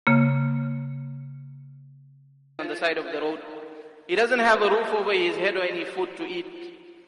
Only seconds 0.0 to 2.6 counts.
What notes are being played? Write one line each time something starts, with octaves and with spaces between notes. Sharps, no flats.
C#3 A#3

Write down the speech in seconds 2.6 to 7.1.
on the side of the road? He doesn't have a roof over his head or any food to eat.